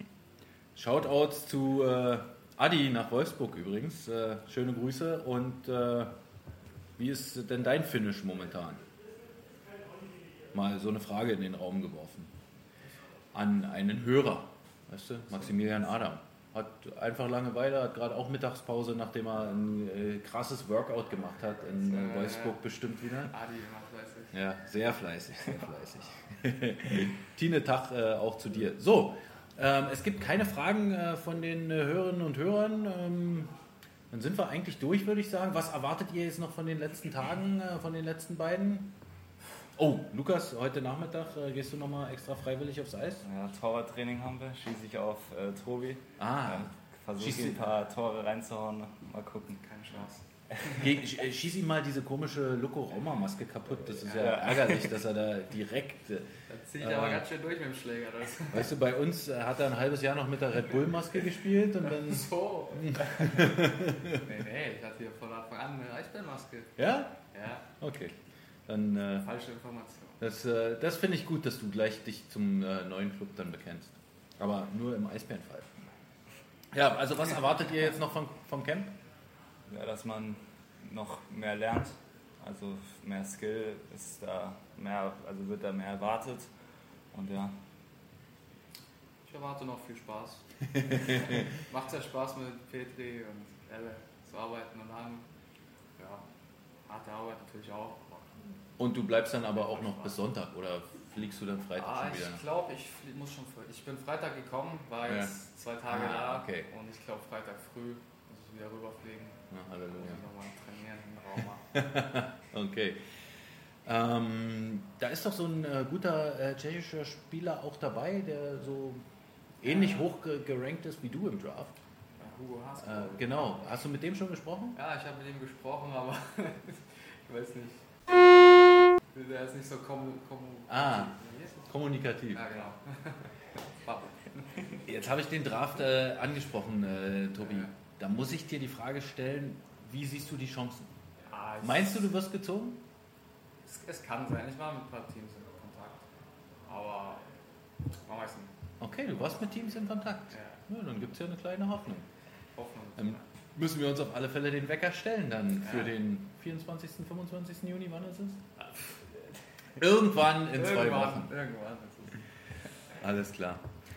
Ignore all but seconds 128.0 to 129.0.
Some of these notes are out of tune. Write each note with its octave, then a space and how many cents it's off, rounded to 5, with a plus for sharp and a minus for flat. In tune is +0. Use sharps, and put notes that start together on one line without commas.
F4 +40